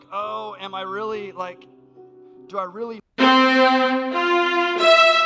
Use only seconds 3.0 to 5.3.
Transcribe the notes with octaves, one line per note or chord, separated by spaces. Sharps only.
C4
F4
E5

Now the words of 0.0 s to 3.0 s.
oh am i really like do i really